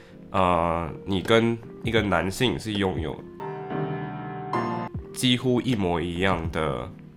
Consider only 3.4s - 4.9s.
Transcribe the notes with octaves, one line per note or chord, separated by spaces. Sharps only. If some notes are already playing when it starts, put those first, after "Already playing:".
Already playing: D2 C3 D#3 G3 A5 A#5
D2 C3 D#3 G3
C2 A#2 F3 C6